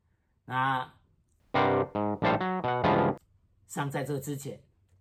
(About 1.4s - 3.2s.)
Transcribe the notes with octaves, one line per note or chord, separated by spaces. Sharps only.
G2 C3 G3 A#4 C5 F#5
G#2
A#1 A2 G3 A4 C5 F5
F#3
B2 F#5
C#2 G2 E3 F3 B3 F4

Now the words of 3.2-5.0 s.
像在这之前，